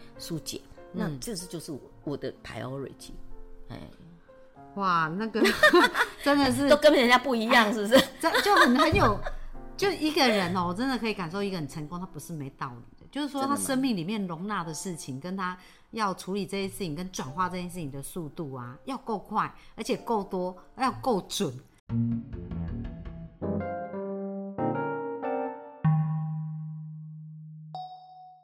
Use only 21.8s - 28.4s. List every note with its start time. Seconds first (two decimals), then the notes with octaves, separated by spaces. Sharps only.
21.89 A#2
22.11 C#3
22.33 F2
22.51 E2
22.68 D#1
22.84 E3
23.05 E3
23.41 F#2 E3 G3 G#3
23.60 C5 F5
23.93 G3
24.58 A#2 D3 C4 D#4
24.74 C#4 A#4
25.23 C4 A#4 D5 F#5 A5
25.84 D#3
27.75 F#5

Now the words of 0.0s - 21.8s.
疏解，那这是就是我我的 priority。哎，哇，那个真的是都跟人家不一样，是不是？这就很很有，就一个人哦，我真的可以感受一个很成功，他不是没道理的，就是说他生命里面容纳的事情，跟他要处理这些事情，跟转化这件事情的速度啊，要够快，而且够多，要够准。